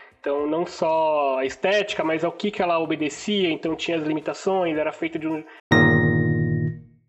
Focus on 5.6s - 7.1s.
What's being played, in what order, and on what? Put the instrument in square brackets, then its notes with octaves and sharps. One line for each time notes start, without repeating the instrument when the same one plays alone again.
[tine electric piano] G1 A#2 D#3 A#6